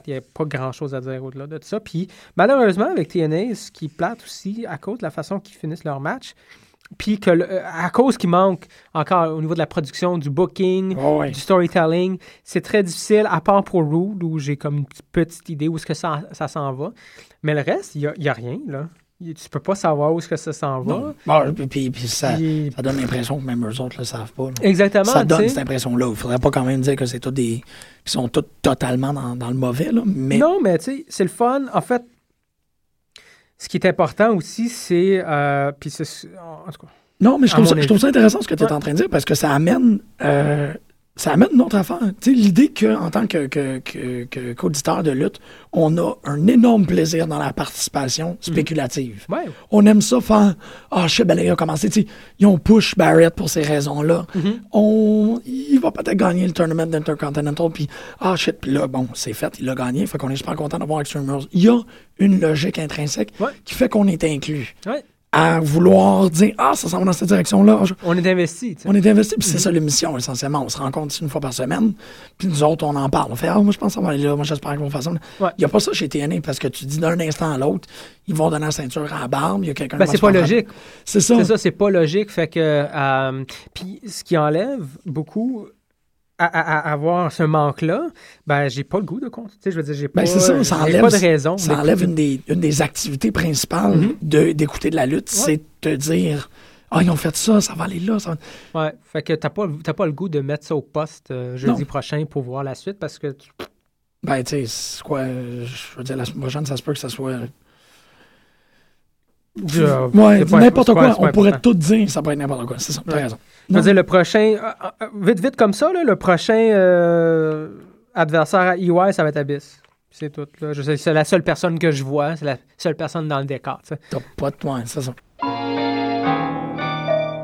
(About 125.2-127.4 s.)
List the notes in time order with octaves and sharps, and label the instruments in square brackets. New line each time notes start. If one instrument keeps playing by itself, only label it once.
[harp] A#2 C#4 [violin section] A#3 G#4 F5 [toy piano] B5
[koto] D#4 D5
[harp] D#1 D#6 [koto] E3 C4 C#5 [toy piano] C#4 G5
[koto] D#3 F#5 [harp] G#4 D5 [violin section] D6
[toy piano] D#5 E5